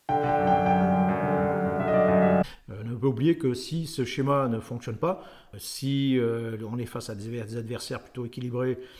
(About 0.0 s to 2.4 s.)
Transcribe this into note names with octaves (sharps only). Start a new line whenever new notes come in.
D3 G5
D3
G5
F#2
G5
F#2
F#2 G5
G3
F#2
F#2
D3
F#2
G3
F#2
D3 E5
D#5
D3 D5
F#2 D#5
G3 E5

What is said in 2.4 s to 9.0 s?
on ne peut oublier que si ce schéma ne fonctionne pas, si on est face à des adversaires plutôt équilibrés